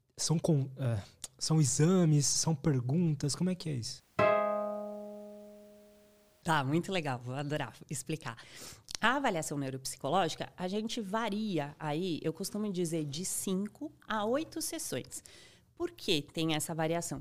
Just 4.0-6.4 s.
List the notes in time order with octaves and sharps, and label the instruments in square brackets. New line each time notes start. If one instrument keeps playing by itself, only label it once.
[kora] G#3 G#4 C5 E5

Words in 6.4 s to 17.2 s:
Tá, muito legal, vou adorar explicar. A avaliação neuropsicológica, a gente varia aí, eu costumo dizer, de 5 a 8 sessões. Por que tem essa variação?